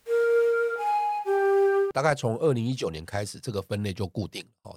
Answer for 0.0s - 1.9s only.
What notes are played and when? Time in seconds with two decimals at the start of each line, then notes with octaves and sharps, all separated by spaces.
0.07 A#4
0.78 G#5
1.25 G4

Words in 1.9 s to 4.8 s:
大概从二零一九年开始，这个分类就固定哦。